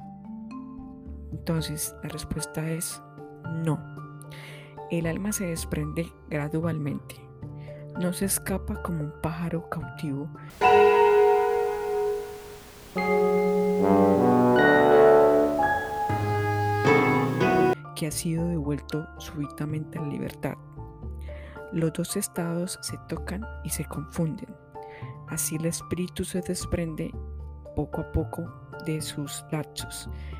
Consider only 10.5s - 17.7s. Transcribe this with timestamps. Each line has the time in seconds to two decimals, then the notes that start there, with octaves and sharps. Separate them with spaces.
10.61 G#3 A#4 F#5 A#5 B5 E7
12.96 F#3 G#4 C7
13.80 G2
14.15 B2
14.56 D2 F#6 A#6
14.91 A4 C#5 E5
15.59 G#5 G#6
16.09 G#2 G#4
16.85 B1 D#3 C4 F#4 A4 B5
17.40 F#3 B3 E4 F#4 B4 D#7